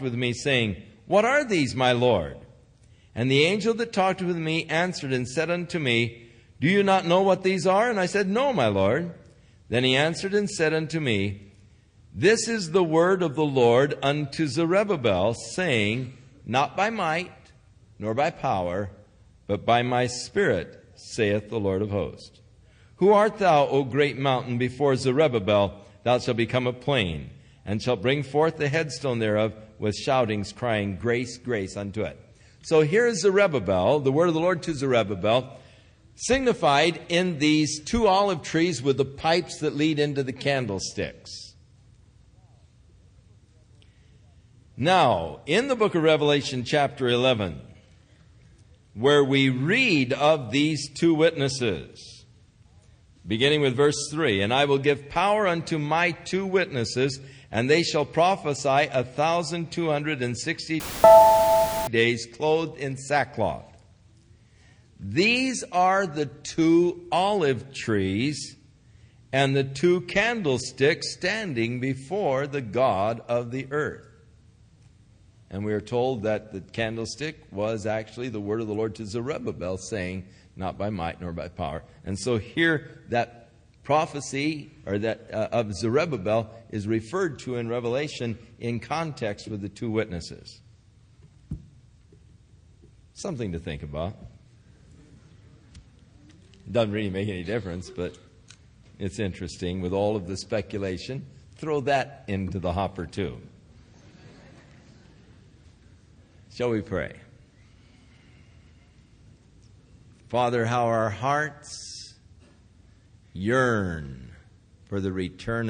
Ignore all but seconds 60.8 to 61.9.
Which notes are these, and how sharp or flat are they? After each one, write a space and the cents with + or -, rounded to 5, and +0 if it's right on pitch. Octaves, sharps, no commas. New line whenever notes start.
E5 +0 A5 +0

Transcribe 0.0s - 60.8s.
with me, saying, What are these, my Lord? And the angel that talked with me answered and said unto me, Do you not know what these are? And I said, No, my Lord. Then he answered and said unto me, This is the word of the Lord unto Zerubbabel, saying, Not by might, nor by power, but by my spirit, saith the Lord of hosts. Who art thou, O great mountain, before Zerubbabel? Thou shalt become a plain and shalt bring forth the headstone thereof with shoutings, crying, Grace, grace unto it. So here is Zerubbabel, the word of the Lord to Zerubbabel, signified in these two olive trees with the pipes that lead into the candlesticks. Now, in the book of Revelation, chapter 11, where we read of these two witnesses, beginning with verse 3 And I will give power unto my two witnesses and they shall prophesy a thousand two hundred and sixty